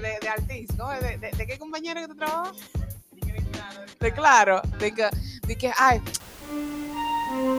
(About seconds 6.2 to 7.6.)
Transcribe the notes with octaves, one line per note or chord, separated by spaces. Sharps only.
D4
A#5
C4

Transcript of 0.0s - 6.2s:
de, de Altis, ¿no? ¿De, de, de qué compañero que tú trabajas? De claro, de que, de que, ay,